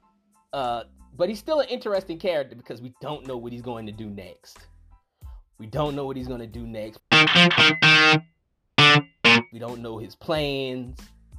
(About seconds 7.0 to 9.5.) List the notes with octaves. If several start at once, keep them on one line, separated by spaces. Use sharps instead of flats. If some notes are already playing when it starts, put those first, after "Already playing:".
D#3
F3
D#3
D#3
D3
A#2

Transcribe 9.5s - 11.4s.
We don't know his plans.